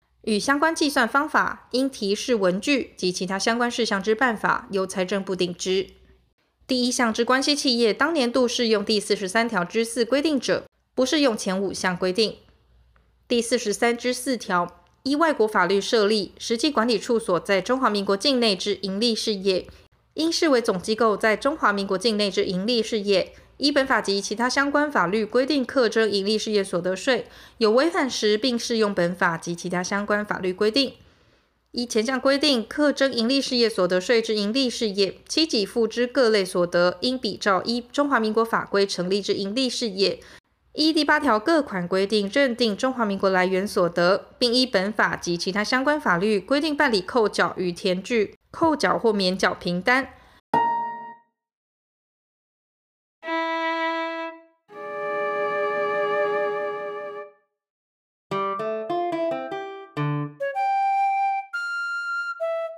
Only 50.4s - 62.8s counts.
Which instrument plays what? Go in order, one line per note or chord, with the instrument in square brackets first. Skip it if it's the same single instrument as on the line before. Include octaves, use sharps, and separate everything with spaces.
[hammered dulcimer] A#5
[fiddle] E4
[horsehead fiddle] G#4 D5
[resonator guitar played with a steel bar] G3
A3
F4
E4
C4
G4
D3
[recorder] C#5
G5
F6
E5